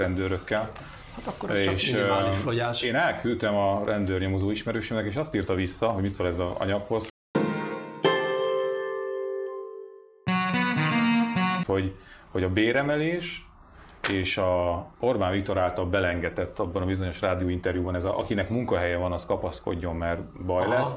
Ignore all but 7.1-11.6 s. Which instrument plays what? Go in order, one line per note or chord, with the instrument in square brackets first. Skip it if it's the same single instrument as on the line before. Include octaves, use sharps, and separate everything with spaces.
[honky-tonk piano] D#3 G#3 A3 F4 A#4 C5
[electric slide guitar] G4 A4 C5
[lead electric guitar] F#3
B3
D#3
A#3
F#3